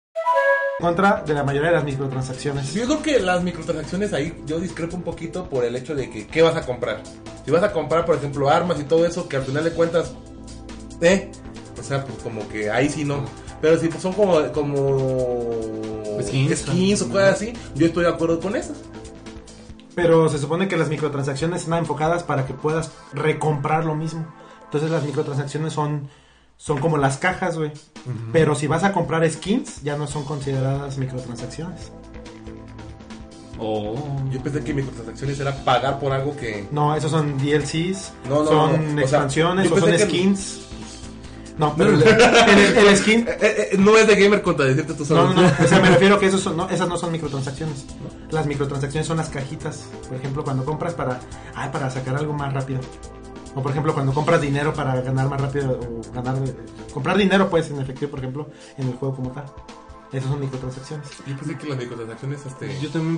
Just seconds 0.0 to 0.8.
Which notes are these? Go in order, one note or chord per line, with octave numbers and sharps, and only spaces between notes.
E5
B5
C#5